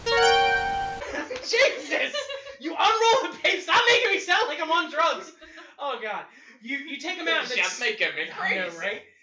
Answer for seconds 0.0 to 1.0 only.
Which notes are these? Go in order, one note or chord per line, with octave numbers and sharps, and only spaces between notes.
A#4
C#5
F#5
G5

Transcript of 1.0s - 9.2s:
Jesus, you unroll the papers. Stop making me sound like I'm on drugs. Oh god, you you take them out. And it's, making me I know, right?